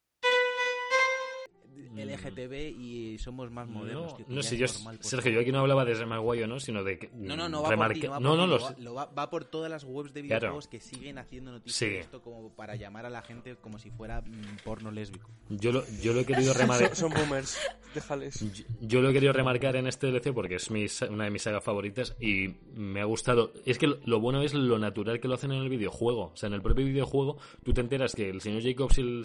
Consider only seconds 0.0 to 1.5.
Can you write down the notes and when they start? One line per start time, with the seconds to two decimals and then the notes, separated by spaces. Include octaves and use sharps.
0.23 B4
0.58 B4
0.91 C5